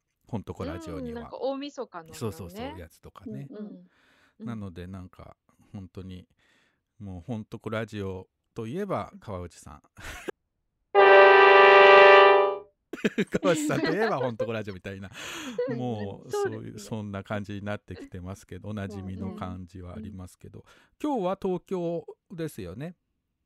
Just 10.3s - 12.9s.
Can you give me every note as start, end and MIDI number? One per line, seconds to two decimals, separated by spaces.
10.97 12.59 38
10.97 12.59 67
10.97 12.59 68
10.97 12.59 71
10.97 12.59 74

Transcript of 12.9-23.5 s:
川内さんといえばほんとこラジオみたいな、もうそういう、そんな感じになってきてますけど、おなじみの感じはありますけど、今日は東京ですよね。